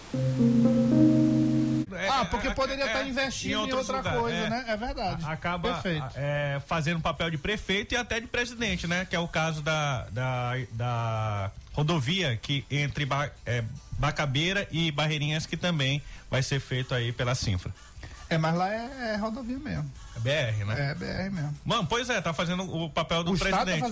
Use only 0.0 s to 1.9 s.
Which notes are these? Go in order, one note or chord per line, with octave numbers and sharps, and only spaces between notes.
C3 C4
A#3
D#3 A3
C4
C3 D#4